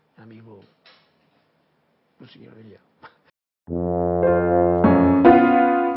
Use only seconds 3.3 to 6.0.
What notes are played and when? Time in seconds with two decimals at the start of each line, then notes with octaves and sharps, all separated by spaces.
3.70 F2
4.23 F4 C5
4.84 F#2 C#4
5.25 B3 F4